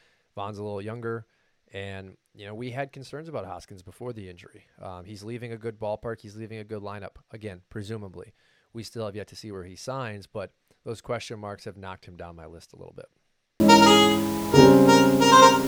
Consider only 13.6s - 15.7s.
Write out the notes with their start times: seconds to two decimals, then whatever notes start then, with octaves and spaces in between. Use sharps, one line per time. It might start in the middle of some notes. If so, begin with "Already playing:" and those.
Already playing: G#2 E3 G#3 C#4 E4
13.69 A#4
13.82 A#4
13.86 G#4
14.53 C#3 G3 C4 A#4
14.88 A#4
15.21 A#4
15.32 C5
15.42 A#4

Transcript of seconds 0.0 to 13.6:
Vaughn's a little younger, And, you know, we had concerns about Hoskins before the injury. Um, he's leaving a good ballpark. He's leaving a good lineup. Again, presumably. We still have yet to see where he signs, but those question marks have knocked him down my list a little bit.